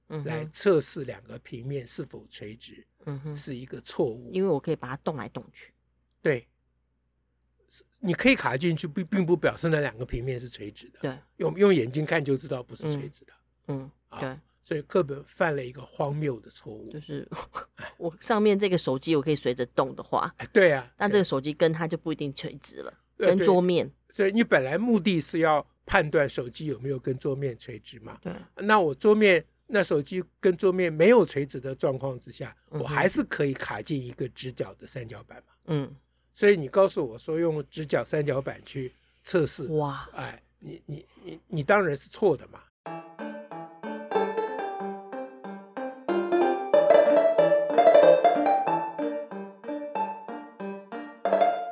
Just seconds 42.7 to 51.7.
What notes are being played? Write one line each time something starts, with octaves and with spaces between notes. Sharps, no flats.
E3
A3 D4
E3
A3 D4
G4
G3 A4
A4
C4
G4
G3
C4
G3
C4
G3 F4
F4
C4 G4
E3 D5
E5
D5
A#3 D4
E5
E3 D5
D4
A#3 F5
E5
D5
E3 C5
F5
A#3 D4
G5
E3 A5
A#3 D4
G3
A#3 D4
G3 A5
A#3 D4
G3
A#3 D4
G3 F5
E5
F5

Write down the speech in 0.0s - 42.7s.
来测试两个平面是否垂直。嗯哼，是一个错误，因为我可以把它动来动去。对，你可以卡进去，并并不表示那两个平面是垂直的。对，用用眼睛看就知道不是垂直的。嗯，对。所以课本犯了一个荒谬的错误，就 是我上面这个手机我可以随着动的话，对啊，但这个手机跟它就不一定垂直了，跟桌面。所以你本来目的是要判断手机有没有跟桌面垂直嘛？对。那我桌面。那手机跟桌面没有垂直的状况之下，我还是可以卡进一个直角的三角板嘛。嗯，所以你告诉我说用直角三角板去测试，哇，哎，你你你你当然是错的嘛。